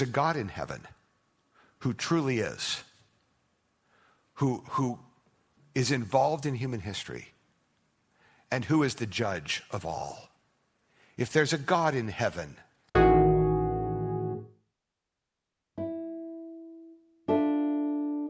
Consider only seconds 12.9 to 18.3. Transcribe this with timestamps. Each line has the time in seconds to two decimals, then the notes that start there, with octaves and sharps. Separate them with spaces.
12.95 A1 A2 D#3 F#4 G#4
15.78 E4
17.28 D4 F4 A4 E5